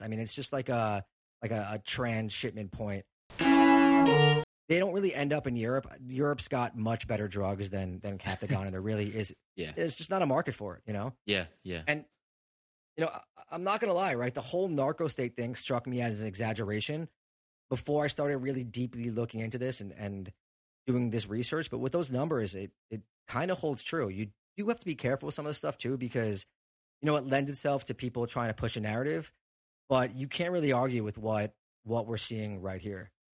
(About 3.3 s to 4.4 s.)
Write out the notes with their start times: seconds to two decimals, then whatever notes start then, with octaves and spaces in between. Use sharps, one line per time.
3.41 E3 C#4
4.08 D3 A#4